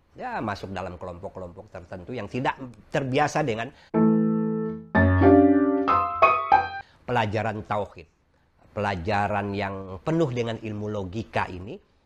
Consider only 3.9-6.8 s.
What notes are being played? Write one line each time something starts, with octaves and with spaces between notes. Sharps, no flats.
E3 A3
F#2 A6
C#4 D4 G4 F5
F5 C6 D#6 E6
E5 C#6 D#6 D#7
G5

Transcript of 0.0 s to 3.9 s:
ya masuk dalam kelompok-kelompok tertentu yang tidak terbiasa dengan